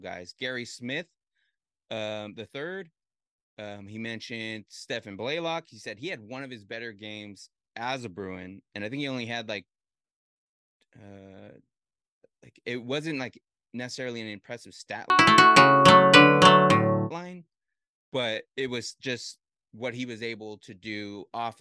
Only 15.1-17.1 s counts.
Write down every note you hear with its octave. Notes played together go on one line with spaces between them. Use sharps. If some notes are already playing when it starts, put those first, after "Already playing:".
Already playing: F#4
E4
A3
F#4
C#3 F#4
F#3 A3
D3 B4
F#3 A3
A2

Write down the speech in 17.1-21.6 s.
line, but it was just what he was able to do off